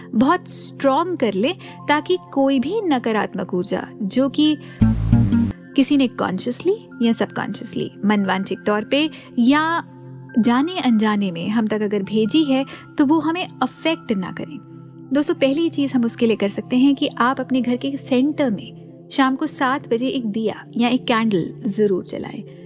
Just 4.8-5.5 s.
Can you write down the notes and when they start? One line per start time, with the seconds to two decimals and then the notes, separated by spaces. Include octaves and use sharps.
4.81 A1 A2 A3
5.12 G2 A#2 A#3
5.32 A#3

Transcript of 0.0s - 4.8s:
बहुत स्ट्रॉन्ग कर लें ताकि कोई भी नकारात्मक ऊर्जा, जो कि